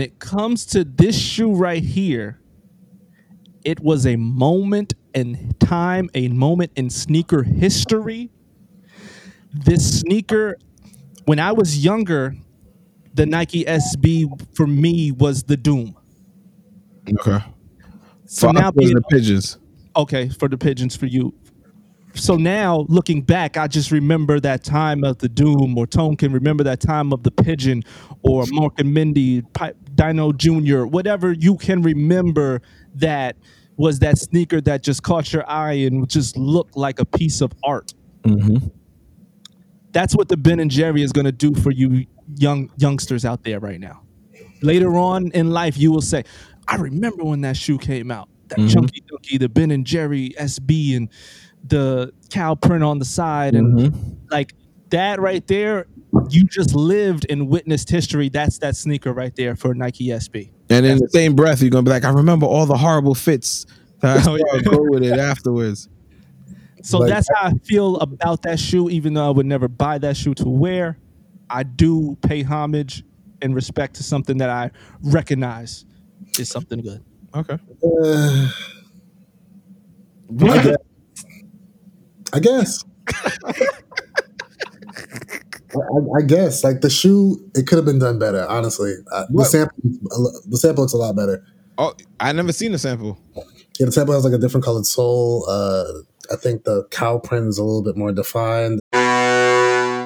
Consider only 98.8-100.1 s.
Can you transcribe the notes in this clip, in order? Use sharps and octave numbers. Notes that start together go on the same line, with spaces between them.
B2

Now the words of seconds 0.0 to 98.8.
it comes to this shoe right here, it was a moment in time, a moment in sneaker history. This sneaker, when I was younger, the Nike SB for me was the doom. Okay. So For uh, now us, those being are pigeons. okay for the pigeons for you. so now looking back, I just remember that time of the Doom, or Tone can remember that time of the Pigeon, or Mark and Mindy, Dino Jr., whatever you can remember that was that sneaker that just caught your eye and just looked like a piece of art. Mm-hmm. That's what the Ben and Jerry is going to do for you young youngsters out there right now. Later on in life, you will say, "I remember when that shoe came out, that mm-hmm. Chunky Dunky, the Ben and Jerry SB, and the cow print on the side, and mm-hmm. like that right there." You just lived and witnessed history. That's that sneaker right there for Nike SB. And in the same breath, you're gonna be like, I remember all the horrible fits. That's why I go with it afterwards. So Like- that's how I feel about that shoe, even though I would never buy that shoe to wear. I do pay homage and respect to something that I recognize is something good. Okay. Uh, I guess. I guess. I, I- guess like the shoe, it could have been done better. Honestly, uh, the sample, the sample looks a lot better. Oh, I never seen the sample. Yeah, the sample has like a different colored sole. Uh, I think the cow print is a little bit more defined,